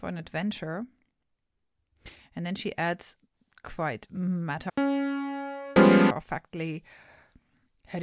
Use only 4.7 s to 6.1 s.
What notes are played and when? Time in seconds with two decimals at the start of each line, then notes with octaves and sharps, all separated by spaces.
4.77 C#4
5.76 F3 G3 G#3 B3 C#4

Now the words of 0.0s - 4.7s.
for an adventure. And then she adds, quite matter